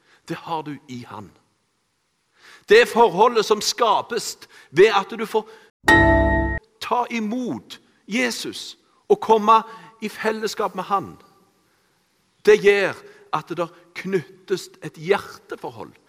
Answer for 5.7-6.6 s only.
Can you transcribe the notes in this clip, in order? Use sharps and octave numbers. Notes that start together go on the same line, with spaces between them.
G1 C2 D4 E4 A4 A#6